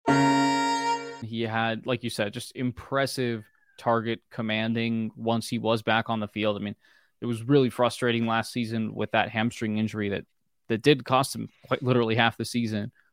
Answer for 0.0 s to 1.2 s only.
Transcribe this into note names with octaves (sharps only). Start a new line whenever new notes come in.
C#3 A#4